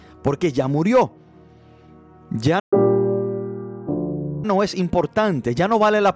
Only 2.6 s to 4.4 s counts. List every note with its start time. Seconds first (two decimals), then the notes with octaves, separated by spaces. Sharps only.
2.72 A#2 G3 D4 G4
3.87 D2 D3 F3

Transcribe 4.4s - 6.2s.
no es importante, ya no vale la